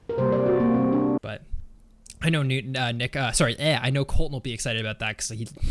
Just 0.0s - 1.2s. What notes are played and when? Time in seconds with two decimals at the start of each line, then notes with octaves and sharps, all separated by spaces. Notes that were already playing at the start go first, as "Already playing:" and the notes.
0.09 A#4
0.18 C3 G3 A#3 C5
0.32 D5
0.46 F#4
0.60 A#3
0.74 C3 G3 A#3 C4
0.92 D4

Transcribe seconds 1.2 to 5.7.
But I know Newton, uh, Nick. Uh, sorry, yeah, I know Colton will be excited about that because he